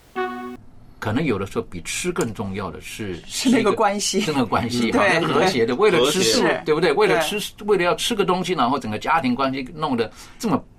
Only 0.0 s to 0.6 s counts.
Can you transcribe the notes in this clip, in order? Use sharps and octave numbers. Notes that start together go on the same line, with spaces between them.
B3 F#4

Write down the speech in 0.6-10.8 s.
可能有的时候比吃更重要的是是那个关系是那个关系，对哈和谐的。为了吃素，对不对？为了吃，为了要吃个东西，然后整个家庭关系弄得这么